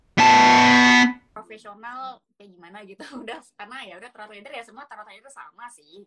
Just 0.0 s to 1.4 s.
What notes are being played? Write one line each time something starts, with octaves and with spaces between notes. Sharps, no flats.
B3 A5